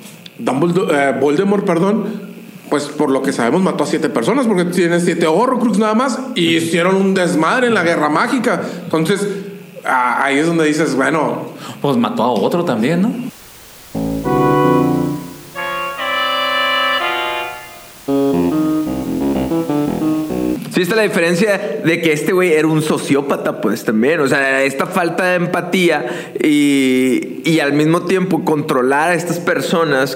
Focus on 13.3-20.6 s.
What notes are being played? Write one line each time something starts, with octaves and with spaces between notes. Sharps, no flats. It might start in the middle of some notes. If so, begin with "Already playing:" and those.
A1
C2 D3 F#4 B4
F2
F3 C#5
C4 E4 C#5 D5
B2 F4
C#3
F2
D#3
C2
F1
C#2
C2
E3
D3
E1
D#3
B1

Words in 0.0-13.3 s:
Dumbledore- eh, Voldemort, perdón, pues por lo que sabemos mató a siete personas porque tiene siete Horrocrux nada más y hicieron un desmadre en la guerra mágica. Entonces, ahí es donde dices, bueno, Pues mató a otro también, ¿no?